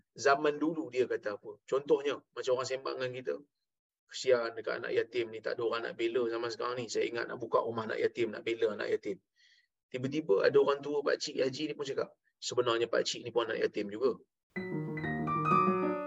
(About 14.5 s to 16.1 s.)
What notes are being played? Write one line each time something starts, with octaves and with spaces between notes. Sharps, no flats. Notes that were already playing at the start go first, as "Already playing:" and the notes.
F#3 B6
D#3
D#3
B6
D#2 A#6
D#3
D6
D#3
D#6
F#3 D6
F#3
D4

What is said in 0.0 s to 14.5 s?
zaman dulu dia kata apa. Contohnya, macam orang sembang dengan kita. Kesian dekat anak yatim ni, tak ada orang nak bela zaman sekarang ni. Saya ingat nak buka rumah anak yatim, nak bela anak yatim. Tiba-tiba ada orang tua Pak Cik Haji ni pun cakap, sebenarnya Pak Cik ni pun anak yatim juga.